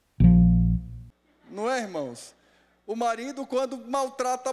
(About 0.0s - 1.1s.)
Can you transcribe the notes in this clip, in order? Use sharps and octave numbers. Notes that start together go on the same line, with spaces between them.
A#1 F3